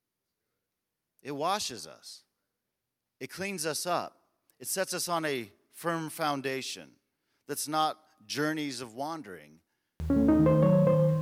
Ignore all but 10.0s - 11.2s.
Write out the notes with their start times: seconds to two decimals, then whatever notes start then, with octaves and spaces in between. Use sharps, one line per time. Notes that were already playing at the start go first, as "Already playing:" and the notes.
Already playing: D#2
10.10 C#4
10.16 A3
10.28 D#4
10.39 D#3
10.46 C5
10.63 F#3 C#5
10.87 D#3 C5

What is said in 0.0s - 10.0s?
It washes us. It cleans us up. It sets us on a firm foundation that's not journeys of wandering.